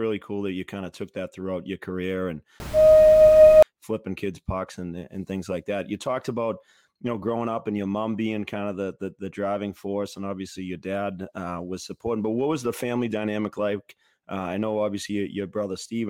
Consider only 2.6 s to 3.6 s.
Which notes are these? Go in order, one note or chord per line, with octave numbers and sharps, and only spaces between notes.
D#5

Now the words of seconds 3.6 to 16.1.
flipping kids pucks and and things like that. You talked about you know growing up and your mom being kind of the the, the driving force, and obviously your dad uh, was supporting. But what was the family dynamic like? Uh, I know obviously your, your, brother Steve